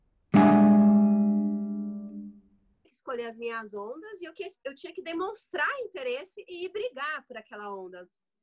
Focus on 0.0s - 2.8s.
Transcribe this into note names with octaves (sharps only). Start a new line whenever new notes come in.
G3 G#3 D4 E5 F#5 G#5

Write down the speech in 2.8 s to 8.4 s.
que escolher as minhas ondas e eu, que, eu tinha que demonstrar interesse e brigar por aquela onda.